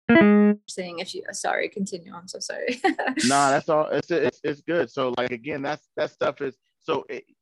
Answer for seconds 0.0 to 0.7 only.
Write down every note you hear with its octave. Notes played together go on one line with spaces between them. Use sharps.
A#3
E4
G#3